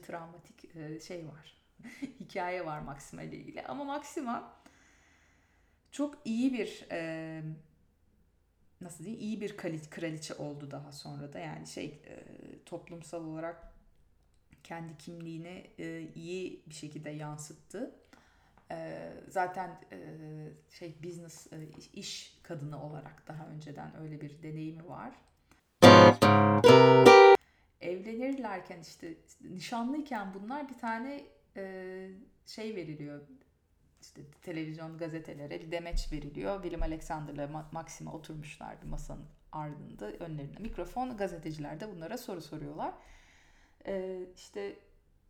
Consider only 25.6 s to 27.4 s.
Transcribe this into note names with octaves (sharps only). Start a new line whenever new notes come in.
G#2 B2 F3 B3 C#4
G#2 C#3
C3 A#4 B4
G4 A#4 B4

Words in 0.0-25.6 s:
travmatik e, şey var. Hikaye var Maxima ile ilgili. Ama Maxima çok iyi bir e, nasıl diyeyim iyi bir kraliçe oldu daha sonra da yani şey e, toplumsal olarak kendi kimliğini iyi bir şekilde yansıttı. E, zaten e, şey business e, iş kadını olarak daha önceden öyle bir deneyimi var.